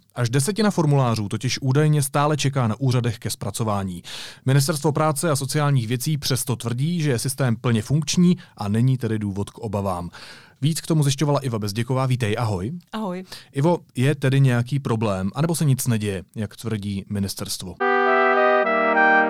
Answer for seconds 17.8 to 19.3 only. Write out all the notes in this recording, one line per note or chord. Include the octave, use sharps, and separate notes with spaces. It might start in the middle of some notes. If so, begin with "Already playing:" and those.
Already playing: B3 G4
E5
D#5
G3 A#3 D#4 E5
G5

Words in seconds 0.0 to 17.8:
Až desetina formulářů totiž údajně stále čeká na úřadech ke zpracování. Ministerstvo práce a sociálních věcí přesto tvrdí, že je systém plně funkční a není tedy důvod k obavám. Víc k tomu zjišťovala Iva Bezděková. Vítej, ahoj. Ahoj. Ivo, je tedy nějaký problém, anebo se nic neděje, jak tvrdí ministerstvo?